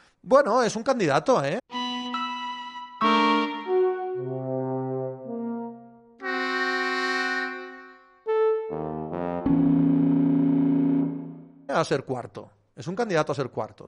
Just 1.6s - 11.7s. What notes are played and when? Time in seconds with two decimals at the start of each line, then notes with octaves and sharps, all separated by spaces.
1.71 B3 B5
2.14 B5 E6
3.01 A3 D4 A#4 C#6 E6
3.68 F#4
4.17 C3
5.26 A#3
6.21 C4 F#4
8.27 A4
8.70 D#2
9.11 F2
9.46 E3 B3 C#4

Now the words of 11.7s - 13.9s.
a ser cuarto. Es un candidato a ser cuarto.